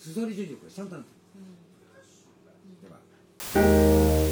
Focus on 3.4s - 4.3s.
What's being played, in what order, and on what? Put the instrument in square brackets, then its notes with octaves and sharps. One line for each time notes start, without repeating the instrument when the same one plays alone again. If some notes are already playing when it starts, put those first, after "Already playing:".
[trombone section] D#2 [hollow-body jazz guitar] G#3 D#4 G4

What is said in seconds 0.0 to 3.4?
市场里交交关相当多，嗯。对伐？